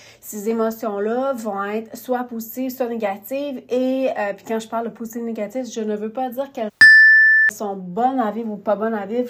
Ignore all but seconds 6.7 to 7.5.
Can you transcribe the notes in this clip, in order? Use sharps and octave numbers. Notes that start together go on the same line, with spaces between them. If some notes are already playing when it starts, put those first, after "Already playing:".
A6